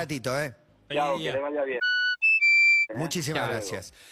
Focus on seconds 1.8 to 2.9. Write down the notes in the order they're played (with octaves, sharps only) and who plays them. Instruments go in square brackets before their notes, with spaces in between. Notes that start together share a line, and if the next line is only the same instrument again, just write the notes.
[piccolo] F#6
E7
D7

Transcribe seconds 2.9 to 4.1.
¿eh? Muchísimas Chao. gracias.